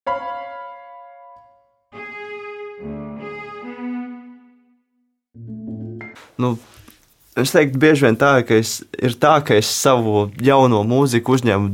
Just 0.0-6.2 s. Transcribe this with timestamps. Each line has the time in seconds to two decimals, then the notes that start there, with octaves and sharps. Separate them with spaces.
0.07 C#5 F5 B5
1.94 G#4
2.80 D2
3.20 G#4
3.65 B3
5.34 A#2
5.47 A3
5.67 A2
5.80 F4
6.01 C7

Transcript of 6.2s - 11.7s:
nu, Es teiktu, bieži vien tā, ka es, ir tā, ka es savu jauno mūziku uzņemu